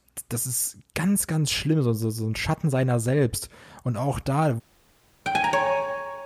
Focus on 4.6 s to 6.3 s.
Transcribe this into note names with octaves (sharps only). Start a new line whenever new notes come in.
G5
G#5
A#5
C#5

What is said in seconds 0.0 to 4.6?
das ist ganz, ganz schlimm, so, so, so ein Schatten seiner selbst. Und auch da,